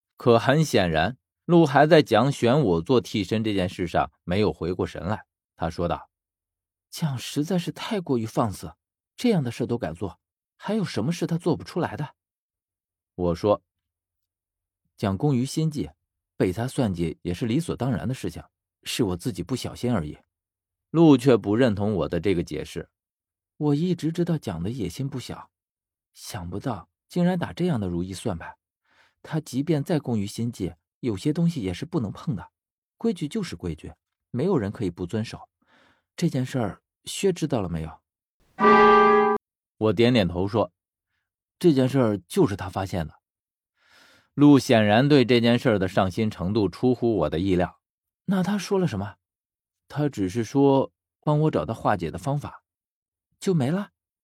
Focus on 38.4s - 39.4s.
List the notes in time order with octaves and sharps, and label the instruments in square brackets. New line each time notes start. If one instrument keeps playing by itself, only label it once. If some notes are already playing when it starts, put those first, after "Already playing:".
[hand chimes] A3 B5 D6 [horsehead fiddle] G4 G#4